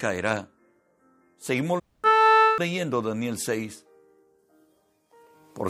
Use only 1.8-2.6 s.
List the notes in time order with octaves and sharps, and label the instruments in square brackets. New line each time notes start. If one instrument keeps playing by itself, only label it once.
[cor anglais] A4